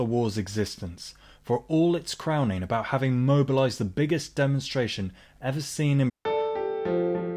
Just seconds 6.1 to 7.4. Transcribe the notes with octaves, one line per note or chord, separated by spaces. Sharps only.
A4 D5
G4
F3
F3